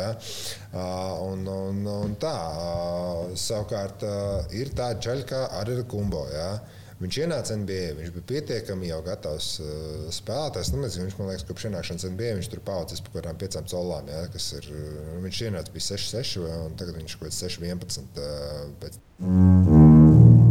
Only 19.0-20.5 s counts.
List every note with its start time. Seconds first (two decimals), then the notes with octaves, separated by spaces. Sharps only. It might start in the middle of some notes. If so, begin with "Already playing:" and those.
19.21 F#2
19.70 D#2
20.10 A#1